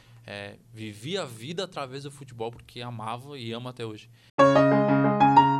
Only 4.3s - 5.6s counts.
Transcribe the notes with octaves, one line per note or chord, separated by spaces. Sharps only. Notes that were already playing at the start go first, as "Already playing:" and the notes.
C#3 C#5
C#3 D#5
G#3
C#3
G#3
C#3 G#5
C#3 A#5